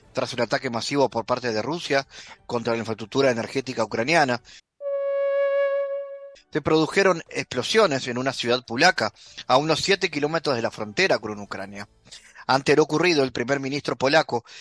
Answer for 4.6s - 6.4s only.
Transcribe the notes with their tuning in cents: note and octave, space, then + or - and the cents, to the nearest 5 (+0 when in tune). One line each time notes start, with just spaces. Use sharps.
C#5 +5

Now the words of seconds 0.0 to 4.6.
tras un ataque masivo por parte de Rusia contra la infraestructura energética ucraniana,